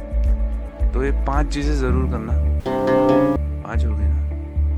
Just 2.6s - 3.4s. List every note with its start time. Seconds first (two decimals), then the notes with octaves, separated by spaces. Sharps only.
2.66 G2 C3
2.81 G2
2.87 C3
2.98 G2
3.09 C#3